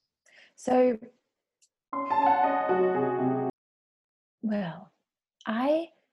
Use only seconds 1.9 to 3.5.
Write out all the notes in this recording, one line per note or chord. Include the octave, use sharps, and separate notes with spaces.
C#4 C6
A5
C#4 G#5
F#5
C#4 D#5
F#3 F#4
C3 G#4
C3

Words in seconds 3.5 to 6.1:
well i